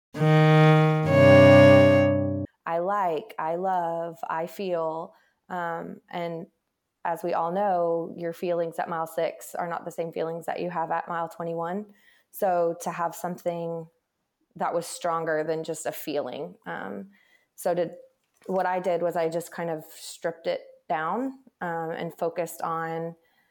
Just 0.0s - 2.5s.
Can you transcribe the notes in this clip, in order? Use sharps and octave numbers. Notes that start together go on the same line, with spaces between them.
D#3
G2 C3 C#5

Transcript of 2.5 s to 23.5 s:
I like, I love, I feel. Um, and as we all know, your feelings at mile six are not the same feelings that you have at mile 21. So to have something that was stronger than just a feeling. Um, so to, what I did was I just kind of stripped it down um, and focused on